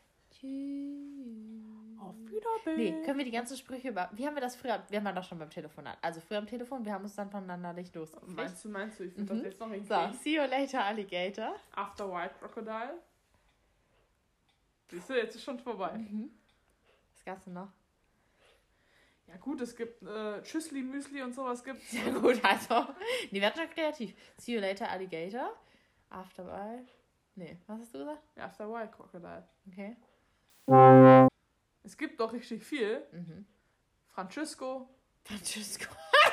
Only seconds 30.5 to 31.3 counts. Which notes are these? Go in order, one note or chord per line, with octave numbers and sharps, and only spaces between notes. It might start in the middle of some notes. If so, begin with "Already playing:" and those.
C3 C4